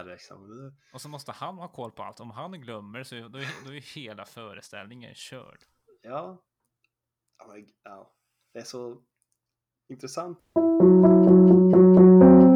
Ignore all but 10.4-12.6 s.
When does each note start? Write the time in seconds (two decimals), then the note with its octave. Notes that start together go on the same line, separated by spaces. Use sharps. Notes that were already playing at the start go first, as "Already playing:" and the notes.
10.56 E4
10.80 F#3
11.03 E4
11.27 F#3
11.51 F#3
11.73 F#3
11.97 F#3
12.21 C4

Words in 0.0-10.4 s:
liksom. Och så måste han ha koll på allt. Om han glömmer så då är, då är hela föreställningen körd. Ja. Ja. Det är så intressant